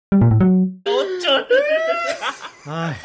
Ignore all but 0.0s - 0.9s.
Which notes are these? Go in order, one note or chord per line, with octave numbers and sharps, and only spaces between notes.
G3
A#2
A2
F#3